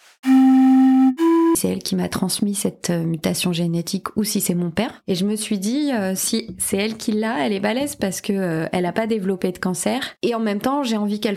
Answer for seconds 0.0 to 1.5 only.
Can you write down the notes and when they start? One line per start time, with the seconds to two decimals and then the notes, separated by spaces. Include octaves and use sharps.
0.25 C4
1.18 E4